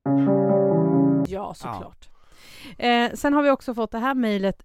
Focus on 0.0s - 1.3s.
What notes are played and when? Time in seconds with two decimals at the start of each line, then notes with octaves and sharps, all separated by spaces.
0.06 C#3
0.26 G3
0.49 G3
0.71 E3
0.93 C#3